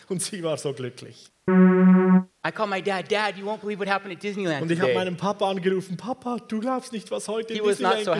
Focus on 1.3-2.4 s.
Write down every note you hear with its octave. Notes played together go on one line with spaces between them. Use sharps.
F#3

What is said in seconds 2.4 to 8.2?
I call my dad, Dad, you won't believe what happened at Disneyland Und ich habe today. meinen Papa angerufen, Papa, du glaubst nicht, was heute in He was not Disneyland so